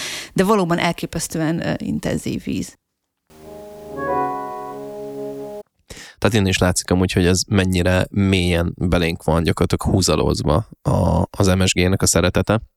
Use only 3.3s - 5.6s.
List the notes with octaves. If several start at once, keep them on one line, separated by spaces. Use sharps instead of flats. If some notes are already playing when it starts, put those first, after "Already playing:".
Already playing: D#2
G#3
D#2
C#3
C#5
C#3 F#4 B4
G#3
C#3
G#3
C#3
G#3
G#3